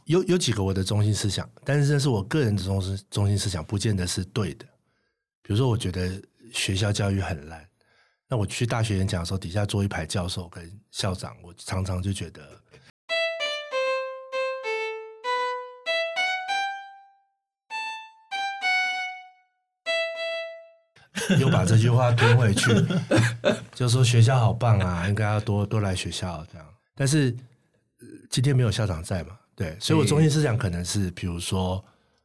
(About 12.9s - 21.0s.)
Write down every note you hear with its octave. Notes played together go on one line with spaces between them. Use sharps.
E5
D5
C5
C5
A4
B4
E5
F#5
G5
A5
G5
F#5
E5
E5